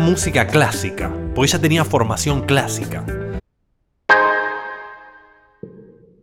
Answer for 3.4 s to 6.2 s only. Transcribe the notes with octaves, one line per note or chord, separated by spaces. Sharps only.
D#4 G#4 C5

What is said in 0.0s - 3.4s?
música clásica, porque ella tenía formación clásica.